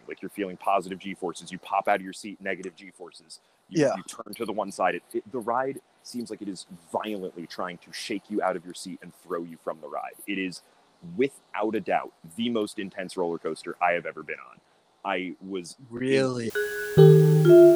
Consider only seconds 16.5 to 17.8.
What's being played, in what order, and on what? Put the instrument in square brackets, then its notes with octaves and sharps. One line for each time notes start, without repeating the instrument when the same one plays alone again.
[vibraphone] G#4 [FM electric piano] F#6
[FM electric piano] D#3 G4 A4
[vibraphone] F4 E5